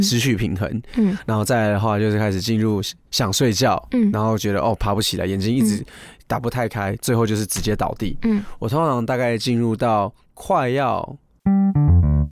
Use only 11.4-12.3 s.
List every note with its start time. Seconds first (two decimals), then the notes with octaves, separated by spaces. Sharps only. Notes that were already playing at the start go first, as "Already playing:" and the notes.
11.46 G3
11.75 D3
11.88 F2
12.03 D2